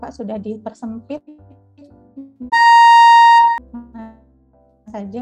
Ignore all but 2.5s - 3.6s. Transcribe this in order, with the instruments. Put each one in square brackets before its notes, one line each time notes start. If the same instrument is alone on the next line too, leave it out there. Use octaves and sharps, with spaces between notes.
[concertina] A#5